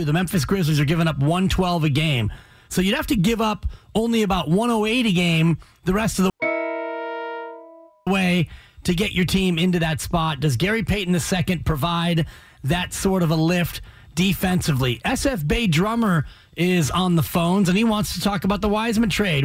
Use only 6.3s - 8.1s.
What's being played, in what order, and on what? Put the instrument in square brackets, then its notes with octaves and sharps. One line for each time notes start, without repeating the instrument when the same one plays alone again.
[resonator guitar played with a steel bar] E4 [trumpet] A#4 [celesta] D#5 C#7